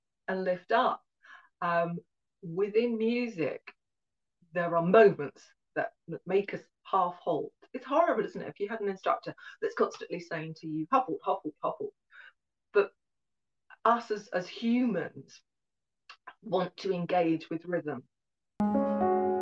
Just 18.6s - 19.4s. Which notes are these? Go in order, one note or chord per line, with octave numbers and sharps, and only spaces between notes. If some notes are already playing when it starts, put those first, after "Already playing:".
Already playing: G#3
C#4
F#4